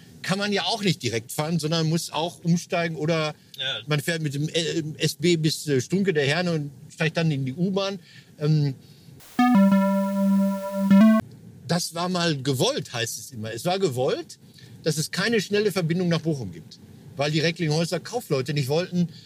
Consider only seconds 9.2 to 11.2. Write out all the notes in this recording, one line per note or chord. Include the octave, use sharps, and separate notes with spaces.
B3
G3
G3
G3
A3